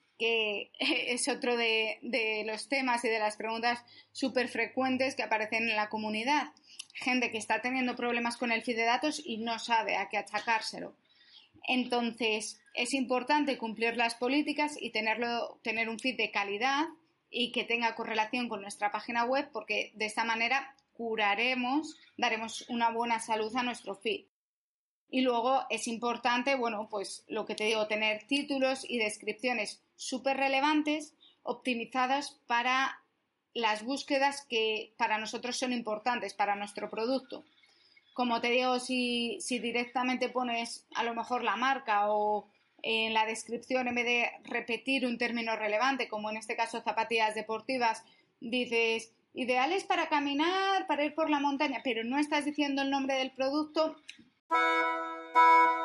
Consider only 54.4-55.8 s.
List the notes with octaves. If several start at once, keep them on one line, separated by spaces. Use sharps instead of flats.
E4 B4 F#5
E4 B4 F#5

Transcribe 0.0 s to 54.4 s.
que es otro de, de los temas y de las preguntas súper frecuentes que aparecen en la comunidad. Gente que está teniendo problemas con el feed de datos y no sabe a qué achacárselo. Entonces, es importante cumplir las políticas y tenerlo, tener un feed de calidad y que tenga correlación con nuestra página web porque de esta manera curaremos, daremos una buena salud a nuestro feed. Y luego es importante, bueno, pues lo que te digo, tener títulos y descripciones súper relevantes optimizadas para las búsquedas que para nosotros son importantes, para nuestro producto. Como te digo, si, si directamente pones a lo mejor la marca o en la descripción, en vez de repetir un término relevante, como en este caso zapatillas deportivas, dices ideales para caminar, para ir por la montaña, pero no estás diciendo el nombre del producto,